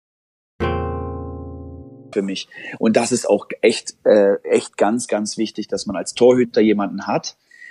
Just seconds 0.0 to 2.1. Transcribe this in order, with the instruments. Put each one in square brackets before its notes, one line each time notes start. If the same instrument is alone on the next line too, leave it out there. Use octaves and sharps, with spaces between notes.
[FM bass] E2 [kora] A#2 C#3 C4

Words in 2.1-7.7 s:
für mich. Und das ist auch echt, äh, echt ganz, ganz wichtig, dass man als Torhüter jemanden hat,